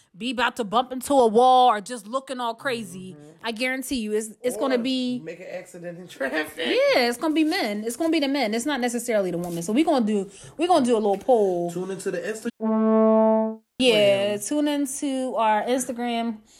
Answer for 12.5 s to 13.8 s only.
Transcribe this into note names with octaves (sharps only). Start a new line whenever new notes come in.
A3